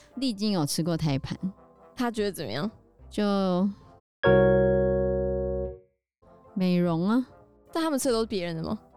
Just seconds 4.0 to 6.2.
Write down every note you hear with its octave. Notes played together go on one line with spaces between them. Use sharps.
C2 F#4 A#4 C#5 G#6